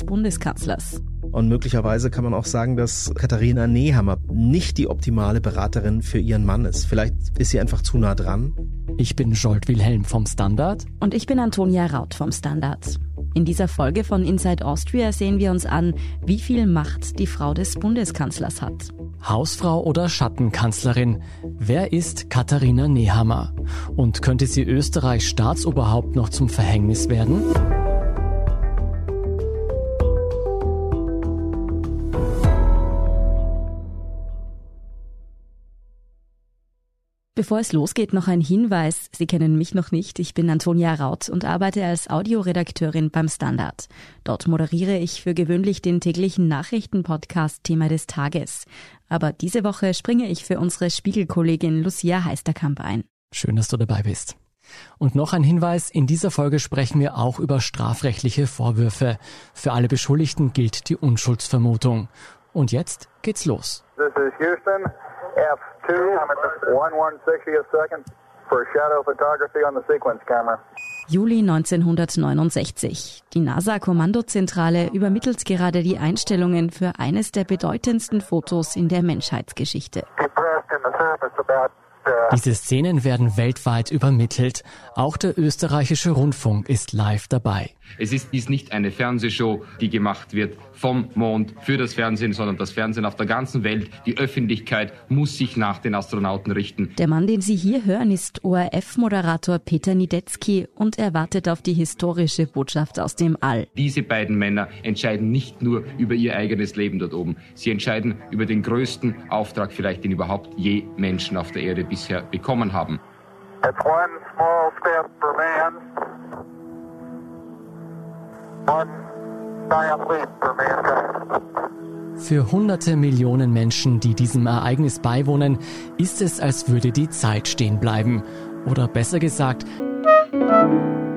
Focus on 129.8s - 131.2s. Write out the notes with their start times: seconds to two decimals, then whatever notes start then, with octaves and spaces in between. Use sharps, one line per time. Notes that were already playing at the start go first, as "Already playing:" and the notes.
Already playing: B3 C#4
130.06 D#5
130.33 C#4
130.41 B3
130.49 A3 E5
130.61 D#3
130.71 D#3